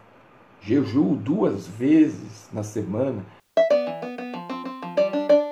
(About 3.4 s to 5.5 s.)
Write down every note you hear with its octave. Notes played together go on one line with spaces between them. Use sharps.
E5
B3 D5
E3
B3
B3
F3
C4
C4
F3
G3 D5
D4
D4 D5